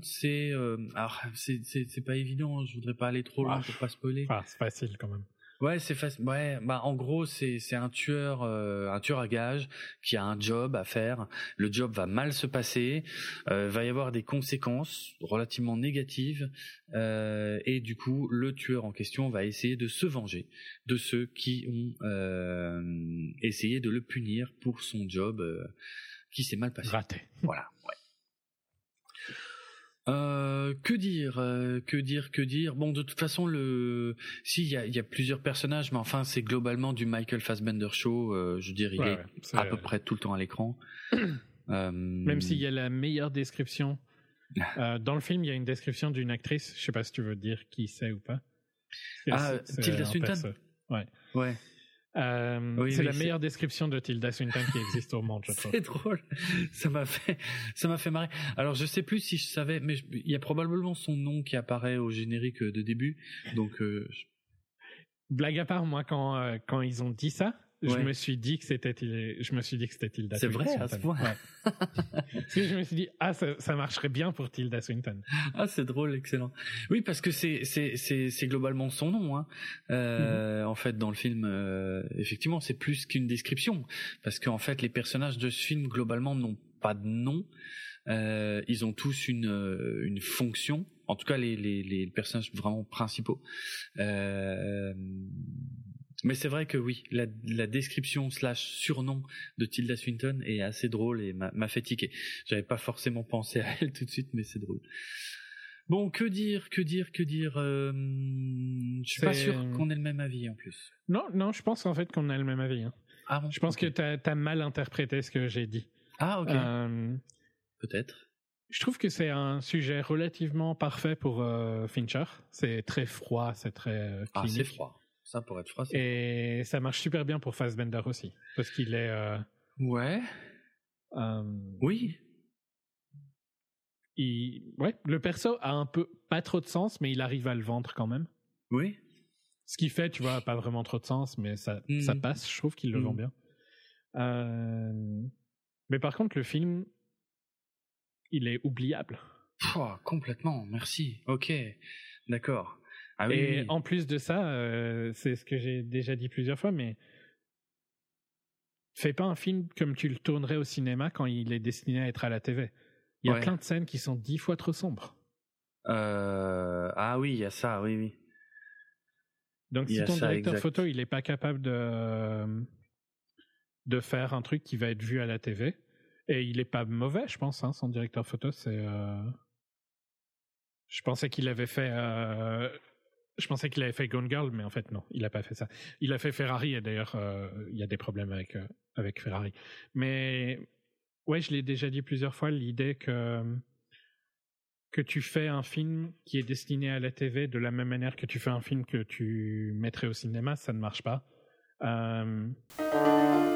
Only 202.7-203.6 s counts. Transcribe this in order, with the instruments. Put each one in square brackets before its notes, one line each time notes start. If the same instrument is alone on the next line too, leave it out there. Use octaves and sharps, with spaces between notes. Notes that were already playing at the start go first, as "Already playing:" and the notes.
[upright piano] D#4
[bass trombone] D3 [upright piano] D#4
[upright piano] D4
D#4
F4